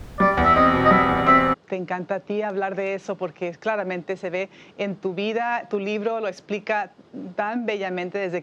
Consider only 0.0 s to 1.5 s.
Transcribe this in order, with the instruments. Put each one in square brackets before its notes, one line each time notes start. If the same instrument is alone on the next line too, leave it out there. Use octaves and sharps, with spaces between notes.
[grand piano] G3 [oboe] D5
[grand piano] E2
[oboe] E5
[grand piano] C4 [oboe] D#5
[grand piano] B2
[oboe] D#5
[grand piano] G3 [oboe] E5
[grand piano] E2
[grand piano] C4 [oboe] E5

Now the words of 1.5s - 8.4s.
te encanta a ti hablar de eso porque claramente se ve en tu vida, tu libro lo explica tan bellamente desde